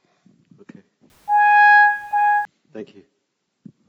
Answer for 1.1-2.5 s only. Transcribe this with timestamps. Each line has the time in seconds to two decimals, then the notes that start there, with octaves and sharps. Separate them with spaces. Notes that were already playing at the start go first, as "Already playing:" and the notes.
1.29 G#5
2.12 G#5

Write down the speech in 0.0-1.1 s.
Okay.